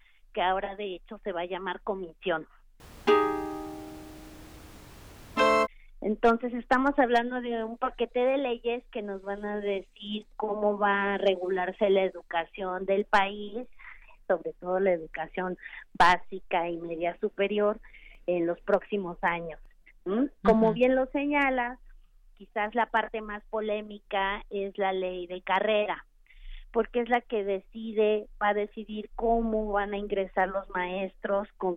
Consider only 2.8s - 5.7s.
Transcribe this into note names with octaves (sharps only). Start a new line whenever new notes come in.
D#4 G4 G#4
A3 D4 C5 C6 E6